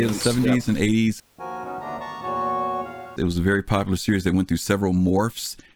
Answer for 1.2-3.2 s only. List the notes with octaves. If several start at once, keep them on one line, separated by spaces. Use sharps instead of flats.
D#2 F3 F#4 A#4 G#5
B3 C#4 D#4 F#4
D#2 D3 A3 B3 D4 A#5
A5 A#5 C#6
E2 A#2 F#4 C#5
F5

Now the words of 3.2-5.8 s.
It was a very popular series. They went through several morphs,